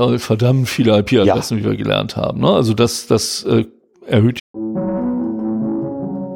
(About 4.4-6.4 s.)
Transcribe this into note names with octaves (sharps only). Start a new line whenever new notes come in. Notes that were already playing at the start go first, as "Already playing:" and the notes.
A2
F#3
B3
A2
A2
C#3
C#3
F#3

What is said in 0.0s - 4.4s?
auch verdammt viele IP-Adressen, wie wir gelernt haben. Ne? Also das, das äh, erhöht